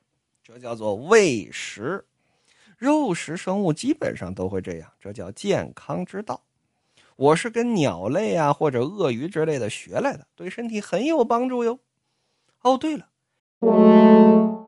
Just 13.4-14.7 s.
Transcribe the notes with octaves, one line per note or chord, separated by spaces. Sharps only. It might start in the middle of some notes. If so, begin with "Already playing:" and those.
F#3 G#3 A3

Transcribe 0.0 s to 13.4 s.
这叫做胃食。肉食生物基本上都会这样，这叫健康之道。我是跟鸟类啊或者鳄鱼之类的学来的，对身体很有帮助哟。哦，对了，